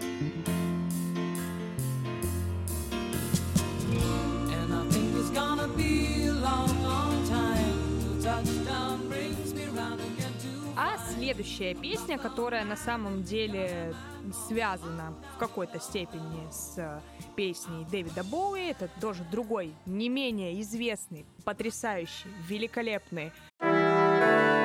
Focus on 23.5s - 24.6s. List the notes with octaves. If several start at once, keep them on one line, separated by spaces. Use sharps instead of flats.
E3 G3 B3 E4
D3 A3 E4 B4